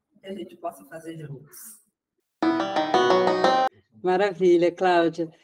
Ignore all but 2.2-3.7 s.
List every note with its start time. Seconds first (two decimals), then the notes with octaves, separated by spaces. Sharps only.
2.42 B3 E4
2.60 G3
2.76 D#3
2.94 B3 F#4
3.10 F#3
3.27 D#4
3.44 C4 C5